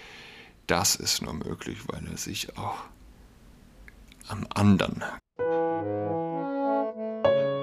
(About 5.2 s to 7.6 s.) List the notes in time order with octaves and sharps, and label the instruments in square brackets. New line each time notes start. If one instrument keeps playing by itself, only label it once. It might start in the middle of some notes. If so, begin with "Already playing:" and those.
[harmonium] E3 [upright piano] B4
[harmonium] G#2
E3
C#4
A3
A3
[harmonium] C#3 [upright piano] C#5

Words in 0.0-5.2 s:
Das ist nur möglich, weil er sich auch am anderen